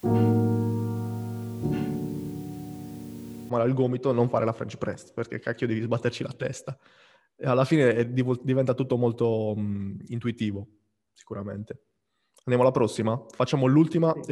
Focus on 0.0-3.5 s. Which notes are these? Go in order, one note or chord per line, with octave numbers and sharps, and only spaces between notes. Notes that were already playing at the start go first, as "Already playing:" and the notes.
A2 F#3 A#3 D#4
D#2 D3 F#3 A3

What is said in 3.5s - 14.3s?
male al gomito, non fare la French press, perché cacchio devi sbatterci la testa e alla fine diventa tutto molto um, intuitivo, sicuramente. Andiamo alla prossima, facciamo l'ultima sì.